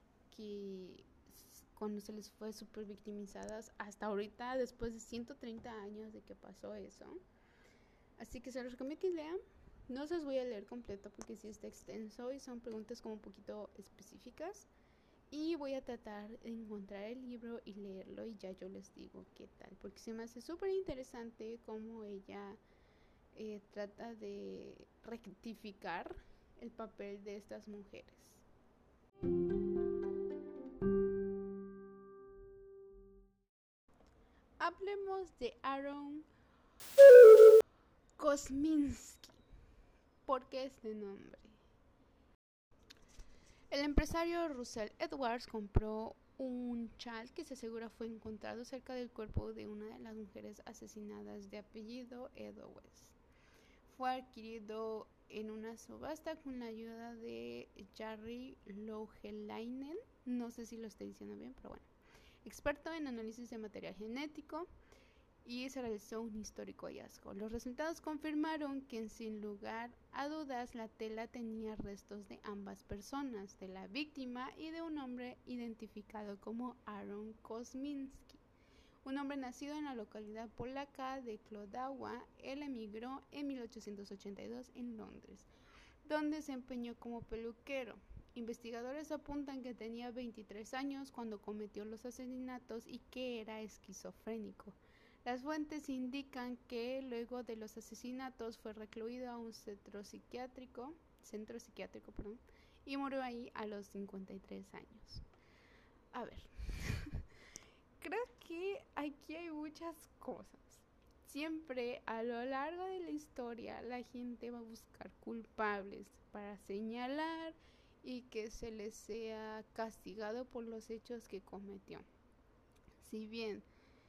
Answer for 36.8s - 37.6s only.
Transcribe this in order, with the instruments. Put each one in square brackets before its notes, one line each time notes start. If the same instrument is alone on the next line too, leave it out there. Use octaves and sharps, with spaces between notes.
[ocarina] C#5
B4
A4
A4